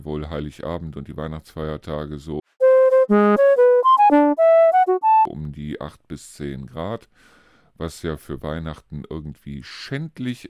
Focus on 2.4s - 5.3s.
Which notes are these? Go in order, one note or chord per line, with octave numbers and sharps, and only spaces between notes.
C5
C5
G#3
C#5
B4
C6
G#5
D4
E5
F#5
F#4
A5